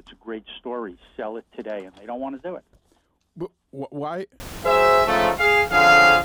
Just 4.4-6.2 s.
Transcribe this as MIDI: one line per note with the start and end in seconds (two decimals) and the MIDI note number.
4.64 5.01 54
4.64 5.01 68
4.64 5.01 72
4.64 5.01 76
5.06 5.30 44
5.06 5.30 49
5.06 5.30 53
5.06 5.30 57
5.38 5.61 68
5.38 5.61 77
5.71 6.18 41
5.71 6.18 50
5.71 6.18 53
5.71 6.18 61
5.71 6.18 68
5.71 6.18 77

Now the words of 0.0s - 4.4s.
It's a great story. Sell it today, and they don't want to do it. But Why?